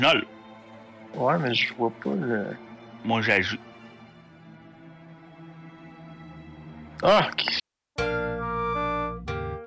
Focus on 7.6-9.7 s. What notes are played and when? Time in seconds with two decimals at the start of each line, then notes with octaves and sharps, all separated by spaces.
7.98 A#1 B2 A#3 D4 F5
8.41 A#4 D6
8.75 D4
9.28 D#2 G#2 C#3 A#3 G4